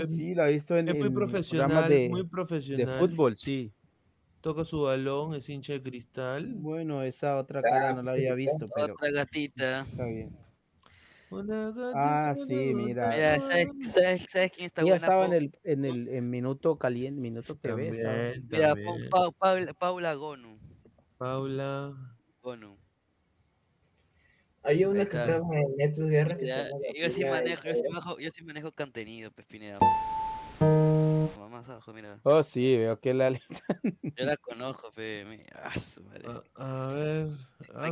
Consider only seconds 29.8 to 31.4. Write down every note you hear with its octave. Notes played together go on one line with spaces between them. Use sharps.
A5
D#3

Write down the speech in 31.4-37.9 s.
más abajo, mira. Oh, sí, veo que la Yo la conozco, fe, ah. A ver. Ah,